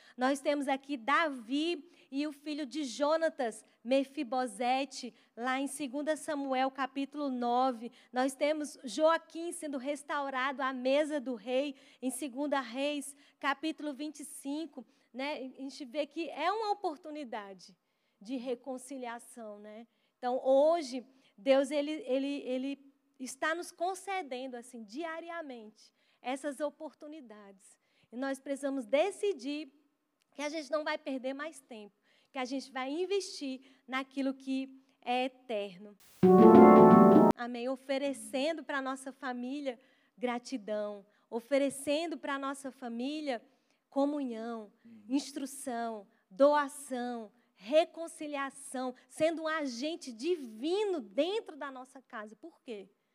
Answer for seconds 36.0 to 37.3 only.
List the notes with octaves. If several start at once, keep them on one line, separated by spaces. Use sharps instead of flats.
F#3 G3 F#4
A3 A#3 F4 A4
A3 C4 D4 F#4 A4 F5
E3 F#4 A4
F#3 G3 A3 B3
D#4 G#4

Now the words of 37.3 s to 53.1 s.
Amém? Oferecendo para a nossa família gratidão, oferecendo para a nossa família comunhão, instrução, doação, reconciliação, sendo um agente divino dentro da nossa casa. Por quê?